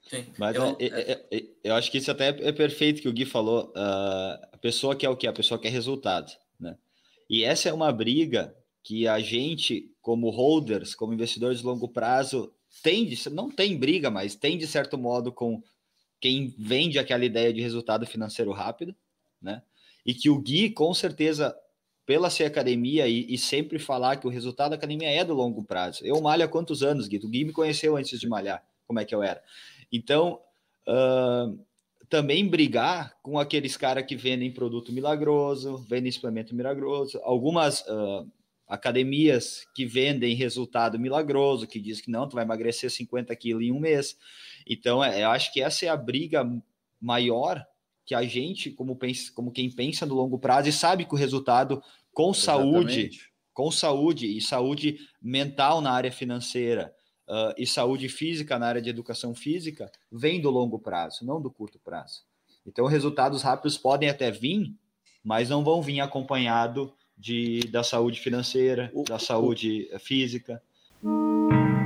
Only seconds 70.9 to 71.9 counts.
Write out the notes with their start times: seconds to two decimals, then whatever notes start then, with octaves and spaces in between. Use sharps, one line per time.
71.04 A3 D#4
71.51 C3 D#3 G3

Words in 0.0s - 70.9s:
Sim. Mas eu, é, é, é, eu acho que isso até é perfeito que o Gui falou. Uh, a pessoa quer o que? A pessoa quer resultado, né? E essa é uma briga que a gente, como holders, como investidores de longo prazo, tem de, não tem briga, mas tem de certo modo com quem vende aquela ideia de resultado financeiro rápido, né? E que o Gui, com certeza, pela ser academia e, e, sempre falar que o resultado da academia é do longo prazo. Eu malho há quantos anos, Gui? O Gui me conheceu antes de malhar, como é que eu era. Então, uh, também brigar com aqueles caras que vendem produto milagroso, vendem suplemento milagroso, algumas uh, academias que vendem resultado milagroso, que diz que não, tu vai emagrecer 50 quilos em um mês. Então, é, eu acho que essa é a briga maior que a gente, como, pensa, como quem pensa no longo prazo e sabe que o resultado com Exatamente. saúde, com saúde e saúde mental na área financeira uh, e saúde física na área de educação física, vem do longo prazo, não do curto prazo. Então, resultados rápidos podem até vir, mas não vão vir acompanhado de, da saúde financeira, o, da saúde o, física.